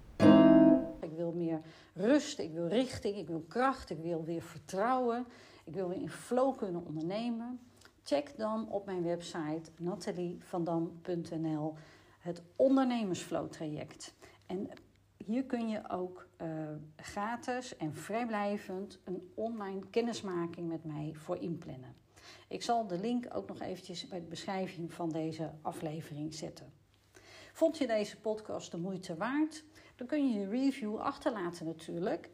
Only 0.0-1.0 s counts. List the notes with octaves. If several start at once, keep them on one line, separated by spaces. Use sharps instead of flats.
E3 G#3 C4 D#4